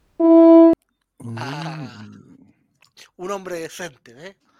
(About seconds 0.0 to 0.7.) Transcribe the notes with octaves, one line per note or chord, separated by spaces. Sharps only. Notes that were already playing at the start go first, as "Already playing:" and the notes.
E4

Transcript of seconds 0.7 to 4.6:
Ah. Un hombre decente, ¿eh?